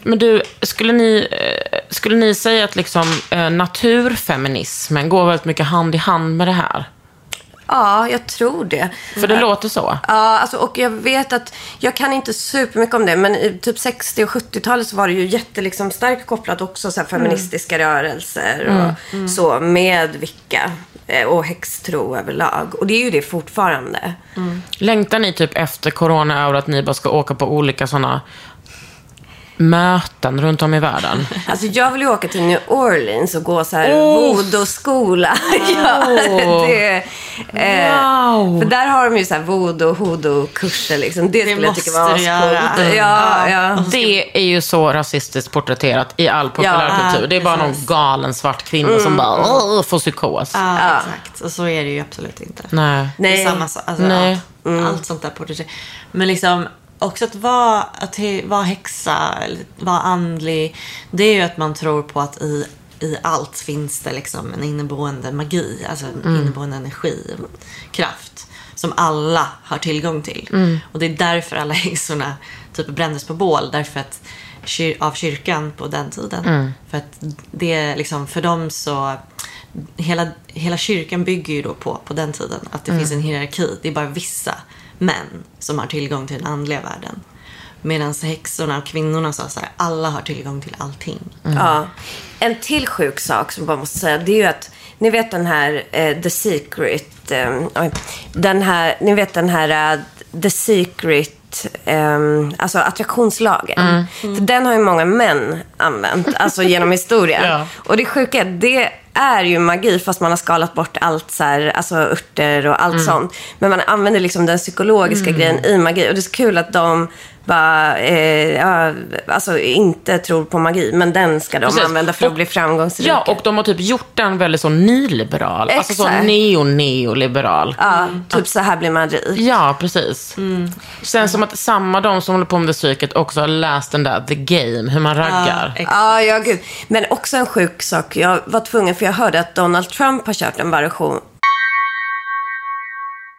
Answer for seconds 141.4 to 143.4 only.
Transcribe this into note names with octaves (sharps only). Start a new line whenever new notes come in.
C#6 G6 A#6 B6 C#7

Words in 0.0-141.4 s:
Men du, skulle ni, eh, skulle ni säga att liksom, eh, naturfeminismen går väldigt mycket hand i hand med det här? Ja, jag tror det. För det låter så. Ja, alltså, och jag vet att, jag kan inte supermycket om det, men i typ 60 och 70-talet så var det ju jätte, liksom, starkt kopplat också så här, feministiska rörelser och så med Wicca eh, och häxtro överlag. Och det är ju det fortfarande. Längtar ni typ efter corona över att ni bara ska åka på olika sådana möten runt om i världen? Alltså jag vill ju åka till New Orleans och gå så här Oh. voodoo-skola. ja, det, eh, Wow. För där har de ju så här voodoo hoodoo-kurser liksom. Det, skulle jag tycka var ascoolt. Mm. Ja, ja. Det är ju så rasistiskt porträtterat i all populärkultur. Ja, det är bara någon galen svart kvinna som bara får psykos. Ja, Ja. exakt. Och så är det ju absolut inte. Nej. Det är Nej. samma sak. Alltså, Nej. Allt, allt sånt där porträtt. Men liksom också att vara, att vara häxa, eller vara andlig. Det är ju att man tror på att i, i allt finns det liksom en inneboende magi. Alltså en inneboende energi, kraft. Som alla har tillgång till. Och det är därför alla häxorna typ brändes på bål. Därför att av kyrkan på den tiden. För att det är liksom, för dem så hela, hela kyrkan bygger ju då på, på den tiden, att det finns en hierarki. Det är bara vissa män som har tillgång till den andliga världen. Medan häxorna och kvinnorna sa så här, alla har tillgång till allting. Ja. En till sjuk sak som jag bara måste säga, det är ju att ni vet den här eh, The Secret, eh, den här, ni vet den här eh, The Secret, eh, alltså attraktionslagen. För den har ju många män använt, alltså genom historien. Ja. Och det sjuka är, det är ju magi fast man har skalat bort allt så här, alltså örter och allt sånt. Men man använder liksom den psykologiska grejen i magi. Och det är så kul att de bara, eh, ja, alltså inte tror på magi. Men den ska de Precis. använda för att Och- bli framgångsrika. Ja, och de har typ gjort den väldigt så nyliberal. Alltså så Exakt. neo-neoliberal. Ja, typ så här blir man rik. Ja, precis. Känns som att samma de som håller på med det psyket också har läst den där The Game, hur man raggar. ex- Ja, ja, gud. Men också en sjuk sak. Jag var tvungen, för jag hörde att Donald Trump har kört en variation